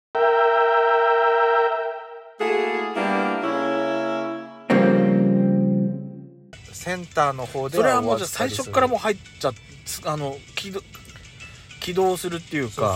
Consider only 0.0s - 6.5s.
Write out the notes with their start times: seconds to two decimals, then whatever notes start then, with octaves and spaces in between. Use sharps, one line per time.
0.15 A#4 E5 G5
2.40 A3 A#3 E4 F#4 G#4
2.96 G3 A#3 B3 D4 E4 G4
3.43 C#3 A#3 C#4 E4
4.70 C#3 F3 G3 A#3 C4